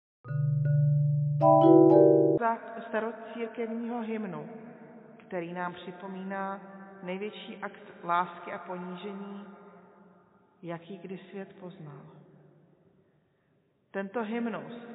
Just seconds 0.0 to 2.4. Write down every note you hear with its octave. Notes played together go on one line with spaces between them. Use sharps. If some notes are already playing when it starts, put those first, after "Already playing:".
B2 D3
D3
D#4 D5 E5 G5 B5
E4 F#4 B4
G4 A#4 D5 G#5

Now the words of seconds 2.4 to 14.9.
starocírkevního hymnu, který nám připomíná největší akt lásky a ponížení, jaký kdy svět poznal. Tento hymnus